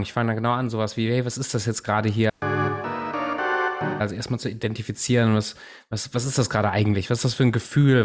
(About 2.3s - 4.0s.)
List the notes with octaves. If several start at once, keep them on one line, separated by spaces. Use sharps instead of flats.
G#2 D3 F#4 G#4 D5
A#3 D#4 B4 E5
D4 D#4 A#4 C#5 D5 F5
F#4 G4 A4 C5 D5 F#5
A#2 D3 D#3 F#3 G3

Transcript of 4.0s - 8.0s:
Also erstmal zu identifizieren, was, was, was ist das gerade eigentlich? Was ist das für ein Gefühl?